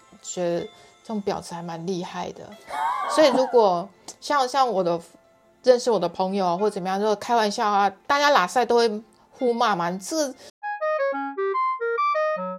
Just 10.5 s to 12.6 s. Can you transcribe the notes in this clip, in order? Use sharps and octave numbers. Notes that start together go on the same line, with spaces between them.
G#5
D#5
C#5
C#4
G4
C6
A#4
D6
D#5
F#3